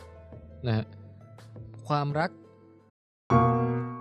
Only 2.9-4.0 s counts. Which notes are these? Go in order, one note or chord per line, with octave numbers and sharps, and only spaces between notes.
B2 A#3 C#6